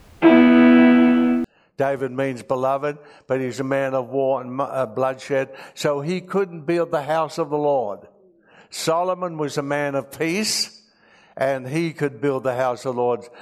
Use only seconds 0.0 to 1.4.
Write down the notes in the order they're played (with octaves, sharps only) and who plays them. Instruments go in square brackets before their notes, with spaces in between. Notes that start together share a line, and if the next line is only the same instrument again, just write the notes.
[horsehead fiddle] B3 E4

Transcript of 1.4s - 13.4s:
David means beloved, but he's a man of war and uh, bloodshed, so he couldn't build the house of the Lord. Solomon was a man of peace, and he could build the house of the Lord.